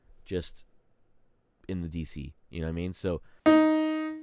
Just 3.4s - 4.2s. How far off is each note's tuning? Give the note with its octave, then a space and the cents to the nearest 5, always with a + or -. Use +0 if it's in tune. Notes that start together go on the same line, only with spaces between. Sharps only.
D#4 +5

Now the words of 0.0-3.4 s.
just in the DC. You know what I mean? So